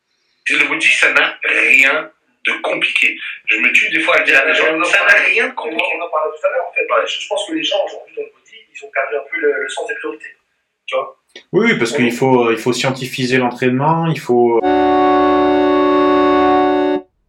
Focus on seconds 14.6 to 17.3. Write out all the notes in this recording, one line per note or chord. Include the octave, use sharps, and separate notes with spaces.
D4 F#4 C#5 F#5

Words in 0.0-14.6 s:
Le body, ça n'a rien de compliqué. Je me tue des fois à dire à des gens, ça n'a rien de On compliqué. en a parlé tout à l'heure, en fait. Ouais. Je pense que les gens, aujourd'hui, dans le body, ils ont perdu un peu le, le sens des priorités. Oui, oui, parce qu'il faut, il faut scientifiser l'entraînement, il faut.